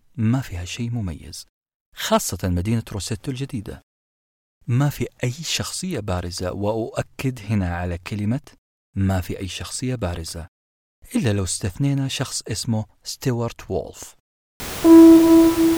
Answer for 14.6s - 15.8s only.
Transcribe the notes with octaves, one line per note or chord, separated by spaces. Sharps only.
E4
E4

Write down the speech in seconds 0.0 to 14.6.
ما فيها شيء مميز خاصة مدينة روسيتو الجديدة. ما في أي شخصية بارزة وأؤكد هنا على كلمة ما في أي شخصية بارزة إلا لو استثنينا شخص اسمه ستيوارت وولف.